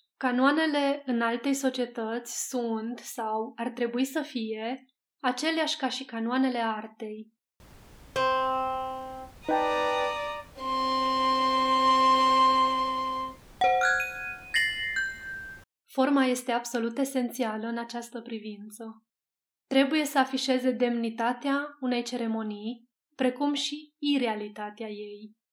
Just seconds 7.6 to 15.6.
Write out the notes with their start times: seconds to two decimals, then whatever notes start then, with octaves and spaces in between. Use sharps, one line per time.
8.16 C4
9.49 D#4 B4 D5 G5 A5 A#5 D#6
10.61 C4 C6
13.61 C5 F#5
13.81 F6 F#6 G#6
14.00 D#7
14.54 A6 A#6 C7 F#7
14.96 G6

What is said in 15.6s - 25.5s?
Forma este absolut esențială în această privință. Trebuie să afișeze demnitatea unei ceremonii, precum și irealitatea ei